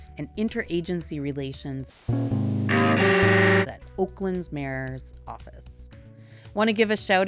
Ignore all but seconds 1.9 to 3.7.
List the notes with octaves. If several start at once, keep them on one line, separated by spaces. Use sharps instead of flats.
A#2 C#4
G#2 C3
D#2
F#3 G4
G#2